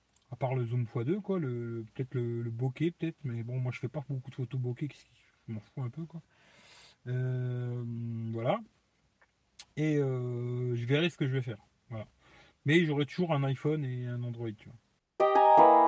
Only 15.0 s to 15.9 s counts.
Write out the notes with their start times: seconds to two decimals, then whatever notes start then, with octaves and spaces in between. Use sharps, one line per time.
15.20 G4 D#5 G5
15.35 G#5 A#5
15.57 A#3 E4 B4